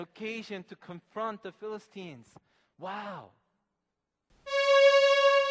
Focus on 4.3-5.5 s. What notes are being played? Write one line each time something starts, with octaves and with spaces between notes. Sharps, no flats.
C#5